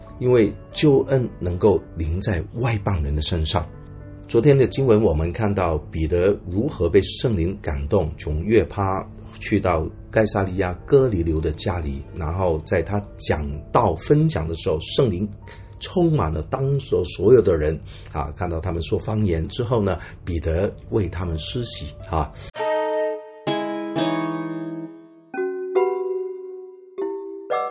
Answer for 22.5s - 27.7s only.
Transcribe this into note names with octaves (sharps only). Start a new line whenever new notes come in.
D#4 E4 A4 D#5
G#3 E4 G#5
E3 D#4 C#5
C#4 F#4
F#4 G4 B4 F#5 B5
E4 G4
B4 D5 D#5 F#5 D6 E6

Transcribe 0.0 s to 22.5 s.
因为救恩能够临在外邦人的身上。昨天的经文我们看到彼得如何被圣灵感动，从约帕。去到盖撒利亚哥尼流的家里，然后在他讲道分享的时候，圣灵充满了当时所有的人啊，看到他们说方言之后呢，彼得为他们施洗啊。